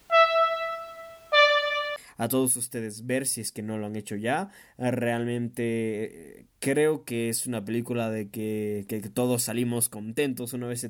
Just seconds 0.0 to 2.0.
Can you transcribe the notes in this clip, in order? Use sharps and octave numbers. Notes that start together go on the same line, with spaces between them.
E5
D5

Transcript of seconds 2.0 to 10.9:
a todos ustedes ver si es que no lo han hecho ya. Realmente creo que es una película de que, que todos salimos contentos una vez se